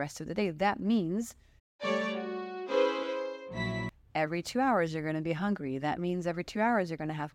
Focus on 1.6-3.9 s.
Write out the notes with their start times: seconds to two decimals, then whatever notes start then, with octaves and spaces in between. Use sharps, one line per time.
1.82 G3 A3 C#5 D5
2.16 F#4
2.69 C#4 E4 G#4 B4 C5
3.08 C5
3.52 A#1 F#3 E4 B6